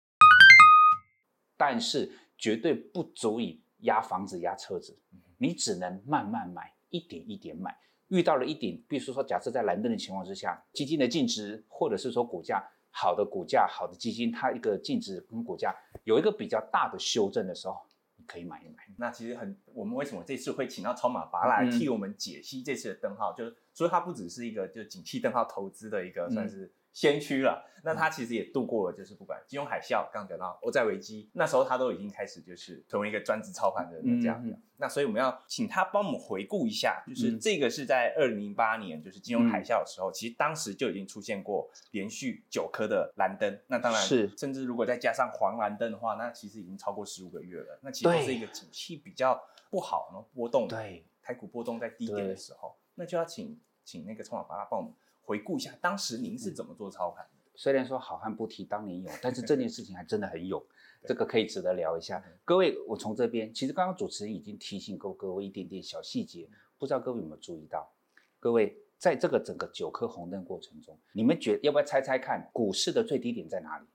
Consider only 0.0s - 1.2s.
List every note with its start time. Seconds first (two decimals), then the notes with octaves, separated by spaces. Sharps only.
0.21 D#6
0.31 F#6
0.40 G6
0.50 C7
0.60 D#6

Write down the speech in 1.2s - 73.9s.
但是绝对不足以压房子、压车子，你只能慢慢买，一点一点买。遇到了一点，比如说，假设在蓝灯的情况之下，基金的净值或者是说股价。好的股价，好的基金，它一个净值跟股价有一个比较大的修正的时候，你可以买一买。那其实很，我们为什么这次会请到超马法来替我们解析这次的灯号？嗯、就是所以它不只是一个就景气灯号投资的一个算是。先驱了，那他其实也度过了，就是不管金融海啸，刚刚讲到欧债危机，那时候他都已经开始就是成为一个专职操盘的人这样子。嗯嗯、那所以我们要请他帮我们回顾一下，就是这个是在二零零八年，就是金融海啸的时候，嗯、其实当时就已经出现过连续九颗的蓝灯。那当然是，甚至如果再加上黄蓝灯的话，那其实已经超过十五个月了。那其实是一个景气比较不好，然后波动，对，台股波动在低点的时候，那就要请请那个聪老爸帮我们。回顾一下，当时您是怎么做操盘的？虽然说好汉不提当年勇，但是这件事情还真的很勇，这个可以值得聊一下。各位，我从这边，其实刚刚主持人已经提醒过各位一点点小细节，不知道各位有没有注意到？各位，在这个整个九颗红灯过程中，你们觉得要不要猜猜看，股市的最低点在哪里？